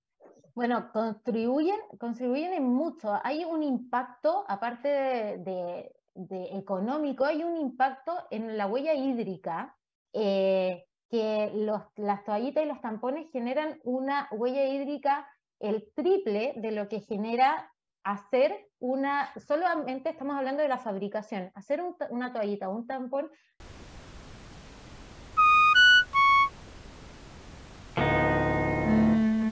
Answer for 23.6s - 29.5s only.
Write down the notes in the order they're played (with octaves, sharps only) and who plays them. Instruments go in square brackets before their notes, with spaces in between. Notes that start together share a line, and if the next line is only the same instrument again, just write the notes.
[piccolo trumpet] D#6
F#6
C#6
[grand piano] D1 [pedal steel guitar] F3 B3 D#4
[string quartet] A3